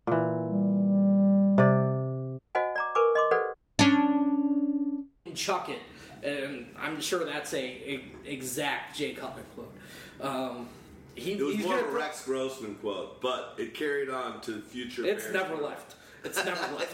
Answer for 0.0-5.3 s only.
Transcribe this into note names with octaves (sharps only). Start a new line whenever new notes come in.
A#2 E3
G3
C3 D5
F#4 C5 D#5 F#5 G#5
D5 A#5 D6
A#4 B4 G#5 C#6 D6
D#5 C6 D6
G4 A4 B4 C5 D5 F#5
C#4 D4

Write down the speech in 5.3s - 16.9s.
and chuck it. And I'm sure that's a, a exact Jay Cutler quote. Um, he, It was he's more of a Rex Grossman quote, but it carried on to future. It's Bears. never left. It's never left.